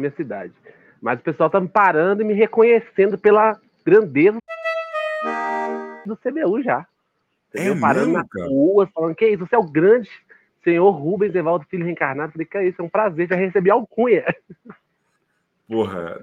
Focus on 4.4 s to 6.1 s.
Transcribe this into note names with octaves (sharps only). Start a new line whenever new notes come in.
E5
E5
D#5
A#3 D#4 G4